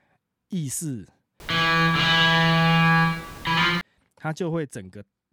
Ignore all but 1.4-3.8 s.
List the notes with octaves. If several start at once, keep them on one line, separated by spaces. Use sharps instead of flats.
E3
D3
E3
E3
F3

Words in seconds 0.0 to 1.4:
意识，